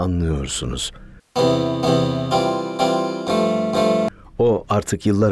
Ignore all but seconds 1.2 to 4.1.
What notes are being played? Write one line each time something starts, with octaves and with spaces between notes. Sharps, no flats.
E2 C3 E3 B3
E2 C3 E3 B3
E3 G3 C4 F4
E3 G3 C4 F4
G2 F3 A3
G2 F3 A3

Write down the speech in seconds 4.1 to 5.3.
O artık yıllar